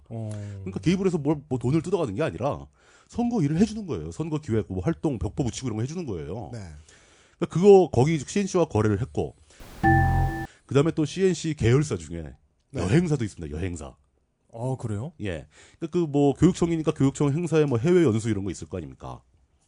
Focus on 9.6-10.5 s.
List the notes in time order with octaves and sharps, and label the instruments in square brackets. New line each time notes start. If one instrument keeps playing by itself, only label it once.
[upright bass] F1 [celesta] E4 G5 A6